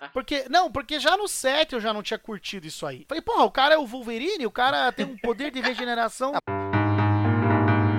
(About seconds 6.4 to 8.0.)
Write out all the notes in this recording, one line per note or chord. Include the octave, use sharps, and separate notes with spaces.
G2
G#2
G#2
A#2
G2
G#2
G#2